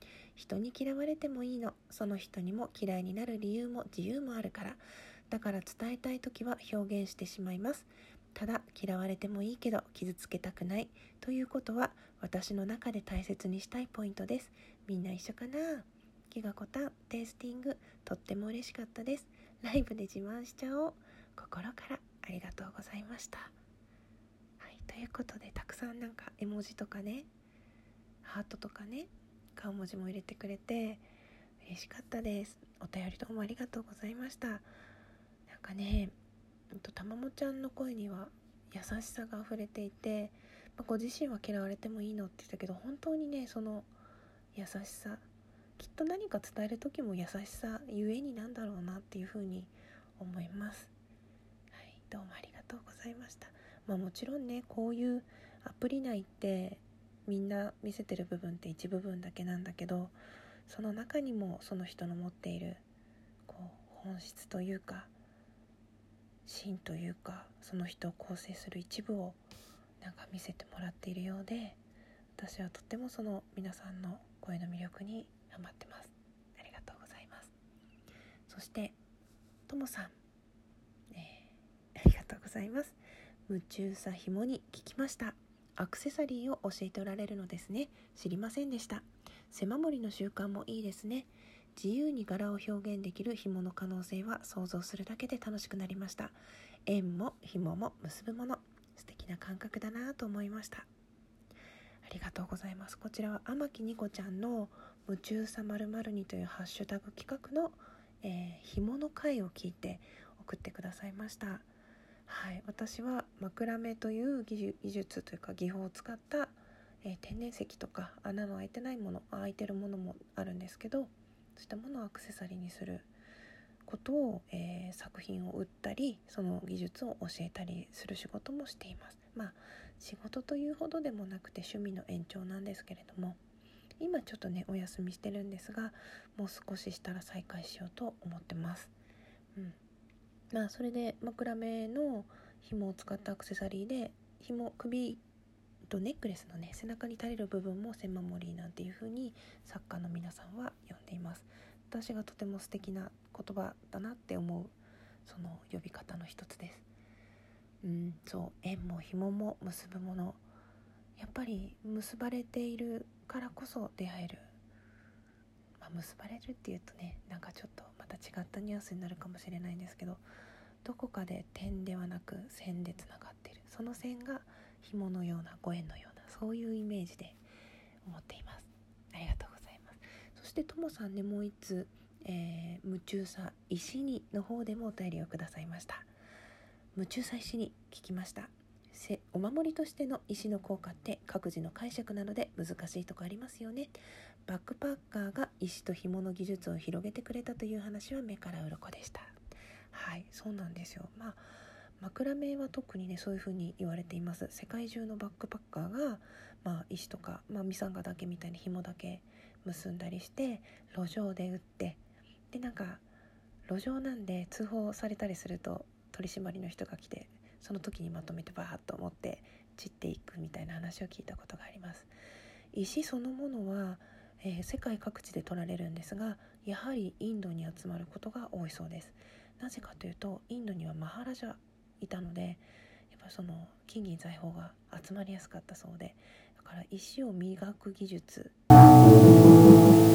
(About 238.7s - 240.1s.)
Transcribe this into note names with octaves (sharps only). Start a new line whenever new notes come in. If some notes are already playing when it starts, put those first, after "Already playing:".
Already playing: B1 F#5
B1
A2
E3
E3
E3
E3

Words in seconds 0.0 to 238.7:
人に嫌われてもいいの。その人にも嫌いになる理由も自由もあるから。だから伝えたい時は表現してしまいます。ただ嫌われてもいいけど傷つけたくない。ということは私の中で大切にしたいポイントです。みんな一緒かな？気がこたんテイスティングとっても嬉しかったです。ライブで自慢しちゃおう。心からありがとうございました。はいということでたくさんなんか絵文字とかねハートとかね顔文字も入れてくれて嬉しかったです。お便りどうもありがとうございました。なんかねとたまもちゃんの声には優しさが溢れていて、まあ、ご自身は嫌われてもいいのって言ったけど本当にねその優しさきっと何か伝える時も優しさゆえになんだろうなっていうふうに思います。はい、どうもありがとうございました。まあもちろんねこういうアプリ内ってみんな見せてる部分って一部分だけなんだけどその中にもその人の持っているこう本質というか芯というかその人を構成する一部をなんか見せてもらっているようで私はとってもその皆さんの声の魅力にハマってます。ありがとうございます。そしてともさん、えー、ありがとうございます。夢中さひもに聞きました。アクセサリーを教えておられるのですね。知りませんでした。背守りの習慣もいいですね。自由に柄を表現できる紐の可能性は想像するだけで楽しくなりました。縁も紐も結ぶもの。素敵な感覚だなと思いました。ありがとうございます。こちらは天木ニコちゃんの「夢中さまるに」というハッシュタグ企画の、えー、紐の回を聞いて送ってくださいました。はい。私は枕目という技術というか技法を使った、えー、天然石とか穴の開いてないもの開いてるものもあるんですけどそういったものをアクセサリーにすることを、えー、作品を売ったりその技術を教えたりする仕事もしています。まあ仕事というほどでもなくて趣味の延長なんですけれども今ちょっとねお休みしてるんですがもう少ししたら再開しようと思ってます。うん。まあそれで枕目の紐を使ったアクセサリーで紐首とネックレスのね背中に垂れる部分も千守りなんていう風に作家の皆さんは呼んでいます。私がとても素敵な言葉だなって思うその呼び方の一つです。うんそう。縁も紐も結ぶものやっぱり結ばれているからこそ出会える、まあ、結ばれるっていうとねなんかちょっとまた違ったニュアンスになるかもしれないんですけどどこかで点ではなく線でつながってる。その線が紐のようなご縁のようなそういうイメージで思っています。ありがとうございます。そしてともさんねもう一つ、えー、夢中さ石にの方でもお便りをくださいました。夢中さ石に聞きました。お守りとしての石の効果って各自の解釈なので難しいとこありますよね。バックパッカーが石と紐の技術を広げてくれたという話は目から鱗でした。はいそうなんですよ。まあ枕目は特にねそういう風に言われています。世界中のバックパッカーが、まあ、石とか、まあ、ミサンガだけみたいに紐だけ結んだりして路上で売ってでなんか路上なんで通報されたりすると取り締まりの人が来てその時にまとめてバーッと持って散っていくみたいな話を聞いたことがあります。石そのものは、えー、世界各地で取られるんですがやはりインドに集まることが多いそうです。なぜかというとインドにはマハラジャいたのでやっぱその金銀財宝が集まりやすかったそうでだから石を磨く技術